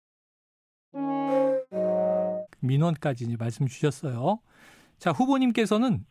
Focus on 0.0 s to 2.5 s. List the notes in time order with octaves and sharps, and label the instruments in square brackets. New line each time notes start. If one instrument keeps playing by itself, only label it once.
[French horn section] D#3 C#4
[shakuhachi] C5
[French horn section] G#2 F#3 [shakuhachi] D#5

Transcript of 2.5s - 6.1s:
민원까지 말씀 주셨어요. 자, 후보님께서는